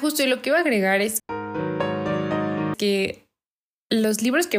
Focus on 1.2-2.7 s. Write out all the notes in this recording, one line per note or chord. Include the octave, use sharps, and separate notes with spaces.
G#2 A#4
D#3 F#3 B4
G#2 C#5
D#3 F#3 D5
G#2 D#5
D#3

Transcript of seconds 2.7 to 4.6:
que los libros que